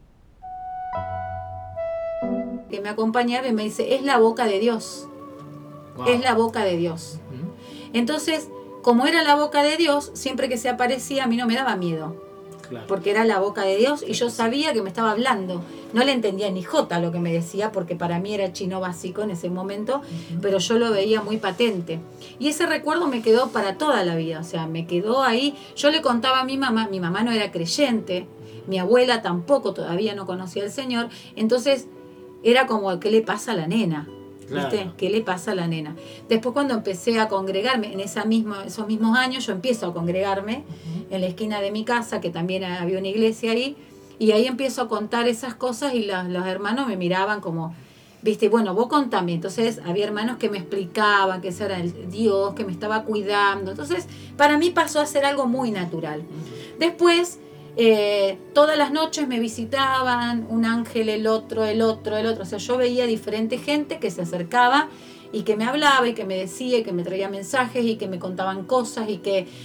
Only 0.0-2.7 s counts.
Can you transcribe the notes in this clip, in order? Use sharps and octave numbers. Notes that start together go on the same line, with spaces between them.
F#5
F#2 E5 B5
E5
G3 A#3 B3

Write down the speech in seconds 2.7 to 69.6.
que me acompañaba, y me dice, es la boca de Dios, Wow. es la boca de Dios. Entonces, como era la boca de Dios, siempre que se aparecía a mí no me daba miedo, Claro. porque era la boca de Dios y yo sabía que me estaba hablando. No le entendía ni jota lo que me decía, porque para mí era chino básico en ese momento, pero yo lo veía muy patente. Y ese recuerdo me quedó para toda la vida, o sea, me quedó ahí. Yo le contaba a mi mamá, mi mamá no era creyente, mi abuela tampoco todavía no conocía al Señor, entonces era como, ¿qué le pasa a la nena? Claro. ¿Viste? ¿Qué le pasa a la nena? Después cuando empecé a congregarme, en esa misma, esos mismos años yo empiezo a congregarme en la esquina de mi casa, que también había una iglesia ahí, y ahí empiezo a contar esas cosas y los, los hermanos me miraban como, viste, bueno, vos contame. Entonces había hermanos que me explicaban que ese era el Dios, que me estaba cuidando. Entonces para mí pasó a ser algo muy natural. Después, eh, todas las noches me visitaban un ángel, el otro, el otro, el otro. O sea, yo veía diferente gente que se acercaba y que me hablaba y que me decía y que me traía mensajes y que me contaban cosas y que,